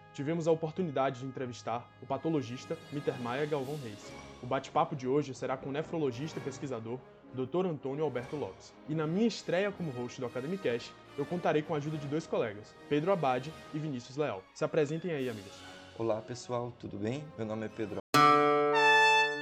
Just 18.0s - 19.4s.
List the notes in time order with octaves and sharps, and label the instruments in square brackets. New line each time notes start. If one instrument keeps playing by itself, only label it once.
[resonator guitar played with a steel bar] D3
[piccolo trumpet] A5